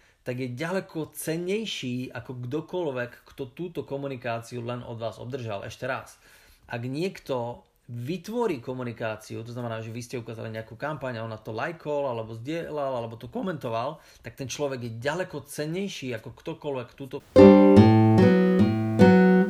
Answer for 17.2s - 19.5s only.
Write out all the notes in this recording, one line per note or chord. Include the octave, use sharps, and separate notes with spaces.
G3 D4 G4 C5
A2
F#3 B3
A2
F#3 B3